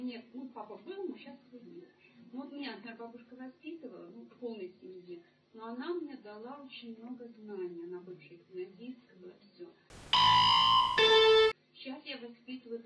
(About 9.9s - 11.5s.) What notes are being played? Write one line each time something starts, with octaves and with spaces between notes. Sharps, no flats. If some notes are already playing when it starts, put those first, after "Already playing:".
B5 C6
A4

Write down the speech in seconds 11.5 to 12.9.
Сейчас я воспитываю